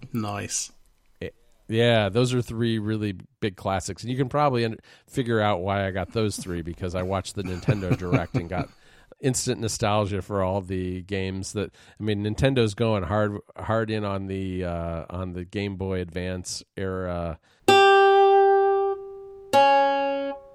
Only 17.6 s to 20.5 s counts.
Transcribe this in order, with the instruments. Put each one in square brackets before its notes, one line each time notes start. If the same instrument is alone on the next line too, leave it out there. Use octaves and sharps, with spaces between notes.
[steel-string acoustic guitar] G4
C#4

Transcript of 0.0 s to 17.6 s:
Nice. Yeah, those are three really big classics, and you can probably figure out why I got those three because I watched the Nintendo Direct and got instant nostalgia for all the games that I mean Nintendo's going hard hard in on the uh, on the Game Boy Advance era